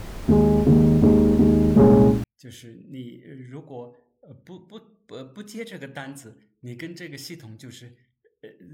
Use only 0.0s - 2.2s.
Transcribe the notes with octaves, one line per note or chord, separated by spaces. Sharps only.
D#2 D#3 G#3
D#2 D#3 G#3
D#2 D#3 G#3
D#2 D#3 G#3
C2 A#2 G#3 C#4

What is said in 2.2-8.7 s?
就是你如果呃不不不不接这个单子，你跟这个系统就是呃